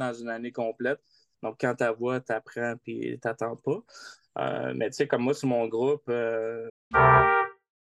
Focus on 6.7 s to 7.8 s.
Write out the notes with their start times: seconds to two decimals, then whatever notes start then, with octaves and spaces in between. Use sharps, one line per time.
6.93 D2 C3 G3 G4 A#4